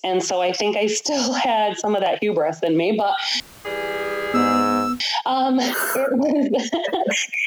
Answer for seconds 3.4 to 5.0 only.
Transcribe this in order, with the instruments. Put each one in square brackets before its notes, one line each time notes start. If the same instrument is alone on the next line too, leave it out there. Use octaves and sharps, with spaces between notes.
[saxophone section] E3 G3 G#4
[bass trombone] G#2 [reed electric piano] B3 [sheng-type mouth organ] E6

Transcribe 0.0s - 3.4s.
And so I think I still had some of that hubris in me, but